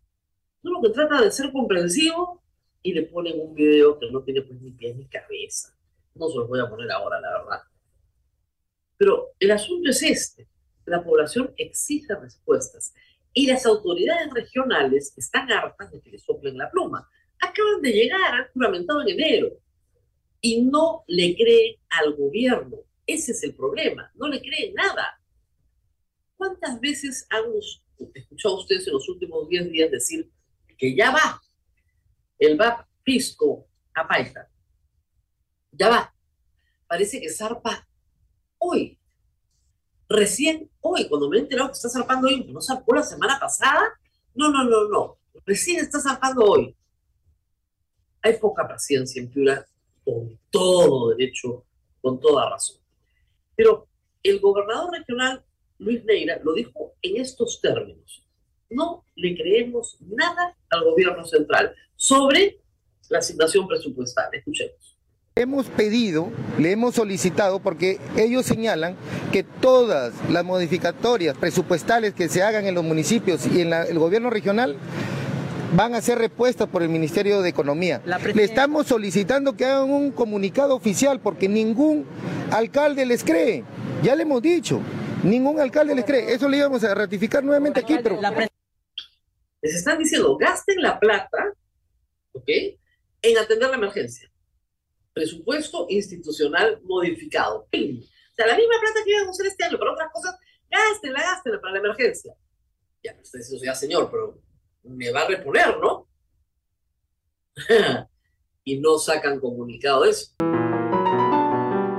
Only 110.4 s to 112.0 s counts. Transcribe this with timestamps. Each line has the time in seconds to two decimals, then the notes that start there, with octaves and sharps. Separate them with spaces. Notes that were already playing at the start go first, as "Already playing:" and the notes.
Already playing: E3
110.53 A#2
110.73 A#3
110.92 F#3 B5
111.06 A#5
111.12 B2
111.18 B5
111.32 D4 A5
111.51 B2
111.71 G3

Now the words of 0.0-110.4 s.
Uno que trata de ser comprensivo y le ponen un video que no tiene pues ni pies ni cabeza. No se los voy a poner ahora, la verdad. Pero el asunto es este. La población exige respuestas y las autoridades regionales están hartas de que le soplen la pluma. Acaban de llegar, han juramentado en enero y no le creen al gobierno. Ese es el problema, no le creen nada. ¿Cuántas veces han escuchado ustedes en los últimos 10 días decir que ya va, el va Pisco a Paita. Ya va. Parece que zarpa hoy. Recién hoy, cuando me he enterado que está zarpando hoy, no zarpó la semana pasada. No, no, no, no. Recién está zarpando hoy. Hay poca paciencia en Piura, con todo derecho, con toda razón. Pero el gobernador regional, Luis Neira, lo dijo en estos términos. No le creemos nada al gobierno central sobre la asignación presupuestal. Escuchemos. Hemos pedido, le hemos solicitado, porque ellos señalan que todas las modificatorias presupuestales que se hagan en los municipios y en el gobierno regional van a ser repuestas por el Ministerio de Economía. Le estamos solicitando que hagan un comunicado oficial porque ningún alcalde les cree. Ya le hemos dicho, ningún alcalde les cree. Eso le íbamos a ratificar nuevamente aquí, pero... Les están diciendo, gasten la plata, ¿ok? En atender la emergencia. presupuesto institucional modificado. O sea, la misma plata que iban a usar este año para otras cosas, gástenla, gástenla para la emergencia. Ya, usted dice, ya señor, pero me va a reponer, ¿no? y no sacan comunicado de eso.